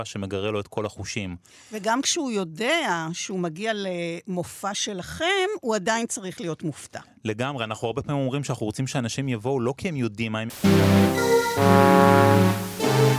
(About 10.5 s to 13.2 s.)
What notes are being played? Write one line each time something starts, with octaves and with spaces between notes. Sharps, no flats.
G2 C3 E3 G3
A#4 B6
G#2 C#3 F#3
G#2 C3 A4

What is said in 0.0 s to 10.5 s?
שמגרה לו את כל החושים. וגם כשהוא יודע שהוא מגיע למופע שלכם, הוא עדיין צריך להיות מופתע. לגמרי, אנחנו הרבה פעמים אומרים שאנחנו רוצים שאנשים יבואו לא כי הם יודעים מה הם